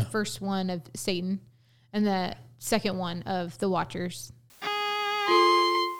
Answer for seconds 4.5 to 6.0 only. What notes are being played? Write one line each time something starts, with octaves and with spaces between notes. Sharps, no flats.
G#4
F4 A4 C6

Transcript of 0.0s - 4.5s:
the first one of Satan and the second one of the Watchers